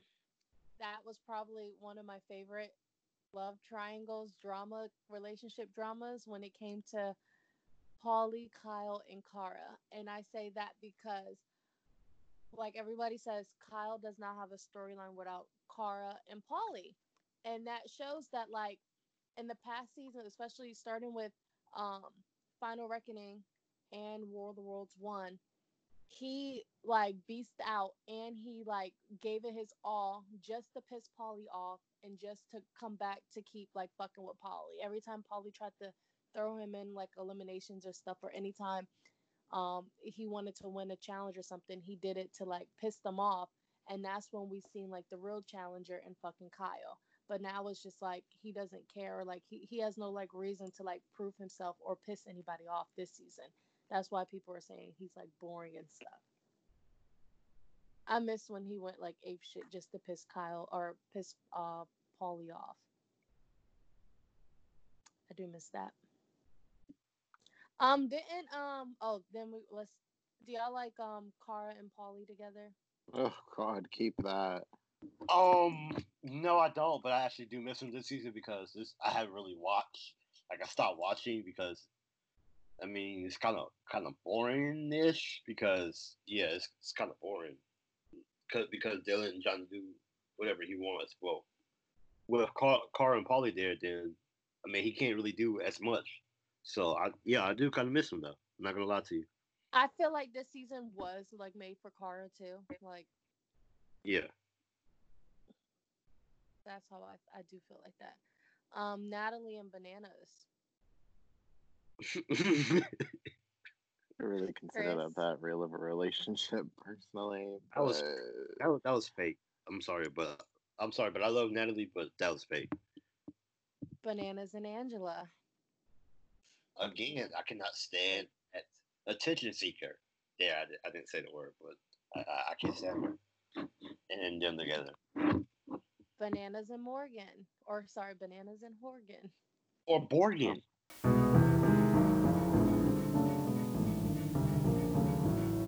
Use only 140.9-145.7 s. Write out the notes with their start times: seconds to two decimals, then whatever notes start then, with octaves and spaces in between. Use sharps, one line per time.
141.04 C2 B2 G#3 B3
141.33 F1 E2 C3 E3
141.63 C3 D#3 G#3
141.94 G#1 G#2 D#3 F#3
142.24 F#1 F2 C#3 E3
142.53 A#1 A2 F3 G#3 B3
142.84 D3 G3 C4
143.14 F#2 C#3 F#3 A3 D4
143.44 B2 G#3 B3
143.74 A1 G#2 F3 A3
144.03 G#1 F#2 D3
144.34 E1 D2 C3 D#3 G3
144.64 A#1 A#2 F3 A#3 C#4
144.94 D#2 C#3 F#3 A3
145.24 A1 A2 F#3